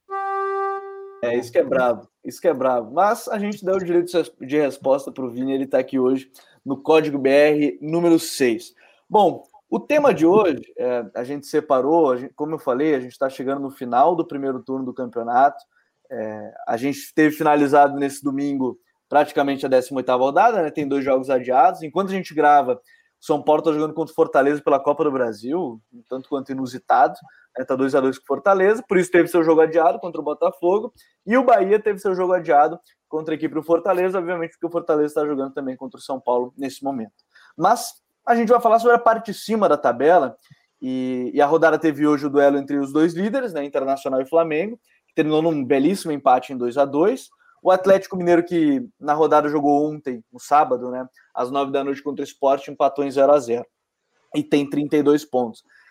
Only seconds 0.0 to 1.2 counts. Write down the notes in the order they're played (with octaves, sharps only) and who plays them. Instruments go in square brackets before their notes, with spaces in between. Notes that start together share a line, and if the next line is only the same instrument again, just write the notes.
[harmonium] G4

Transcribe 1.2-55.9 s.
É, isso que é brabo. Isso que é brabo. Mas a gente deu o direito de resposta para o Vini, ele está aqui hoje no Código BR número 6. Bom, o tema de hoje, é, a gente separou, a gente, como eu falei, a gente está chegando no final do primeiro turno do campeonato. É, a gente teve finalizado nesse domingo praticamente a 18 rodada, né? Tem dois jogos adiados. Enquanto a gente grava, São Paulo está jogando contra o Fortaleza pela Copa do Brasil, tanto quanto inusitado. Está 2 a 2 com o Fortaleza, por isso teve seu jogo adiado contra o Botafogo. E o Bahia teve seu jogo adiado contra a equipe do Fortaleza, obviamente, porque o Fortaleza está jogando também contra o São Paulo nesse momento. Mas a gente vai falar sobre a parte de cima da tabela. E, e a rodada teve hoje o duelo entre os dois líderes, né, Internacional e Flamengo, que terminou num belíssimo empate em 2 a 2 o Atlético Mineiro, que na rodada jogou ontem, no sábado, né? Às nove da noite contra o Sport, empatou em 0 a 0 E tem 32 pontos.